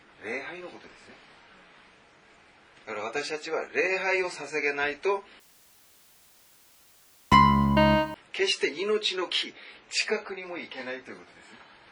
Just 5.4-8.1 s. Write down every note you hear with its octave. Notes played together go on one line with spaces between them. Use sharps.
C#2 B5 C6
D#4